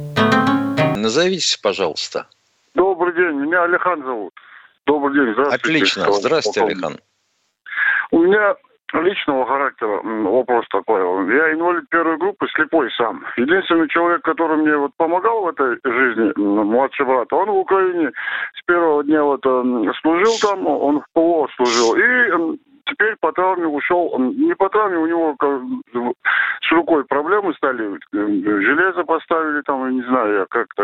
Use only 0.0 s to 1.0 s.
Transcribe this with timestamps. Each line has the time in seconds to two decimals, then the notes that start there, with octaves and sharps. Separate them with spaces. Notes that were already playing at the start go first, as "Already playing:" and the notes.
Already playing: D3
0.16 A2 F#3 A3 B3
0.32 C4
0.47 C#4
0.77 C3 D#3 F#3